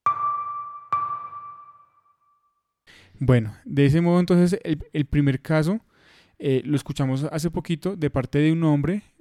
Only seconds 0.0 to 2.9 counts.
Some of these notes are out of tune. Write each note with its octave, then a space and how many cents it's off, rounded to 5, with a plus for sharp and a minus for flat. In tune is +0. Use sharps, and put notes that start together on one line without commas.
D6 -5
D6 -10